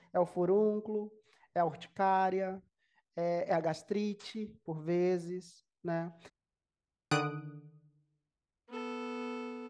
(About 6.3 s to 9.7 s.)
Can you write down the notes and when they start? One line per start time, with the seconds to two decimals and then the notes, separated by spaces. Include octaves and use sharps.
7.11 D3 D#3 D#6 F#6 D7
8.69 B3 A4